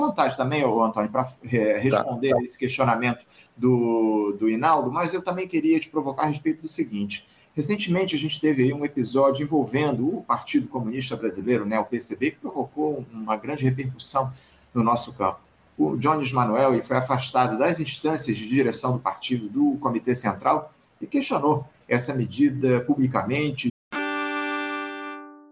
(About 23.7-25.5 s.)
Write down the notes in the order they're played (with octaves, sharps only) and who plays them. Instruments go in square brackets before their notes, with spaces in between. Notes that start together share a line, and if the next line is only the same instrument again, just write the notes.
[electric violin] D4 G4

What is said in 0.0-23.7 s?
vontade também, ô, Antônio, para é, responder tá. esse questionamento do, do Hinaldo, mas eu também queria te provocar a respeito do seguinte. Recentemente, a gente teve aí um episódio envolvendo o Partido Comunista Brasileiro, né, o PCB, que provocou uma grande repercussão no nosso campo o Jones Manuel foi afastado das instâncias de direção do partido, do Comitê Central, e questionou essa medida publicamente,